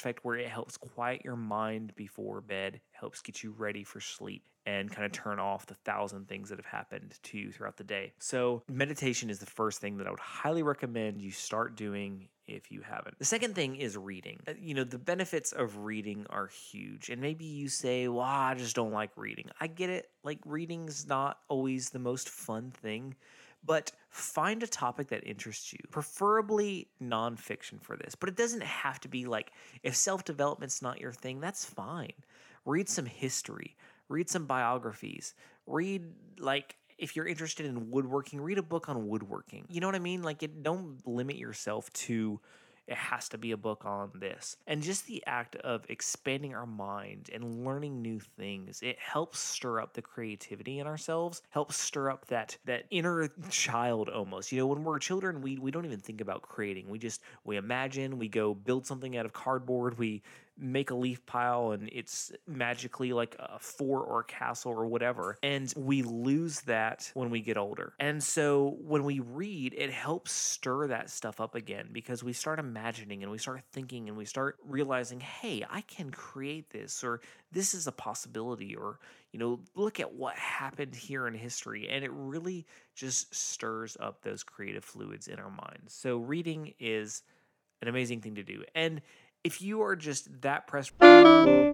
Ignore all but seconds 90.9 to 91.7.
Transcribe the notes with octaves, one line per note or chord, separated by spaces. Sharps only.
E3 D4 F4
D4 E4
C3 D4